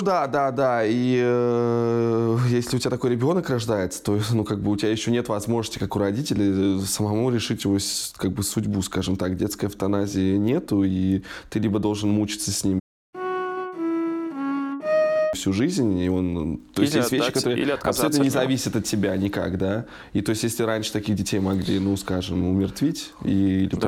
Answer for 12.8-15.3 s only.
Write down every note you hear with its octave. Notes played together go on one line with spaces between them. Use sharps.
F#4
E4
C#4
D#5